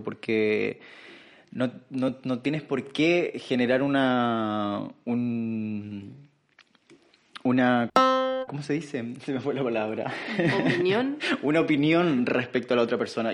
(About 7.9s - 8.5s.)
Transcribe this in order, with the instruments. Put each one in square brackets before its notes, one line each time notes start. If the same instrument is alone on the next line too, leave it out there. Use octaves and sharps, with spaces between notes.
[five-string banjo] C4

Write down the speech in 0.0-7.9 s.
porque no, no, no tienes por qué generar una, un, una,